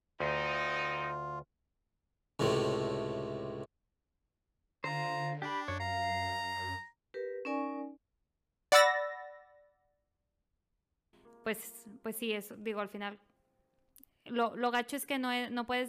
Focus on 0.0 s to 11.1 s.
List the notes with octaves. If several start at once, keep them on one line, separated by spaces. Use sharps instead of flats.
D2 B3 C4 D#4 F4
C#2 A2 C3 A3
D3 F4 C5 A#5
D4 G4 B5
F#2 C#5
F5 A#5
G4 A#4 B4
C#4 D#4 A#4 D5 G#5 C#6
D5 F#5 B5 E6 A6 A#6